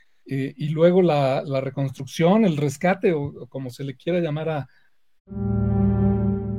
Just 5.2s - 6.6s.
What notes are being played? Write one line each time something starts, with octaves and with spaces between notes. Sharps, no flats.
A1 D2 G3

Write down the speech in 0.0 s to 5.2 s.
eh, y luego la, reconstrucción, el rescate o, como se le quiera llamar a,